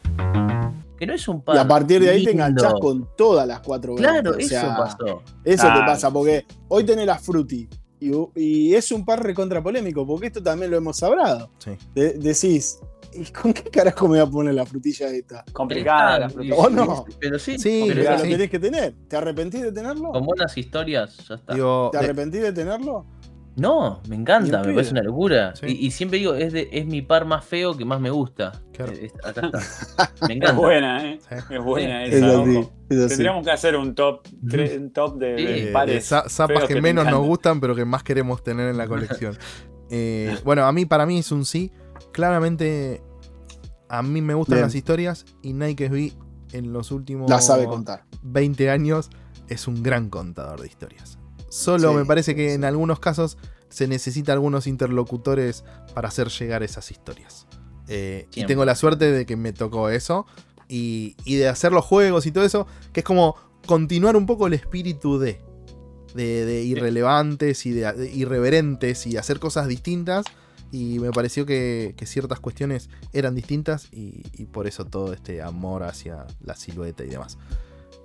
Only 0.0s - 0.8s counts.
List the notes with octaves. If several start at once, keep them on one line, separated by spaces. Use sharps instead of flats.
E2
F#2
G#2
A#2
D#3